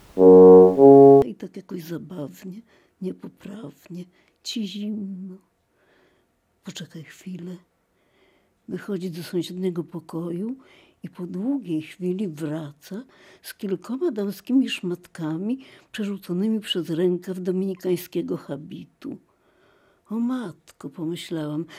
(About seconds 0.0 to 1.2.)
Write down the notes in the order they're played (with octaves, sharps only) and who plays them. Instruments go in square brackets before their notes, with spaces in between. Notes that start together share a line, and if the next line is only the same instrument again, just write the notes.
[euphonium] F#2
C#3